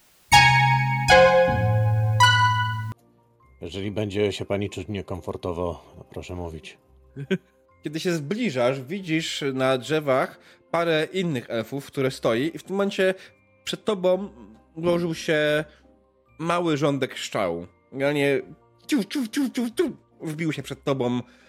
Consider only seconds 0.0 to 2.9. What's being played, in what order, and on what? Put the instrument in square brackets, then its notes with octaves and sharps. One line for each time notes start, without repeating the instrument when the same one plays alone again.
[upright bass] C3 G#3 [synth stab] G#5 A#5 C#7
[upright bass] F3 [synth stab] C5 F#5 G#5
[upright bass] F#2 A2
[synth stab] B5 F#6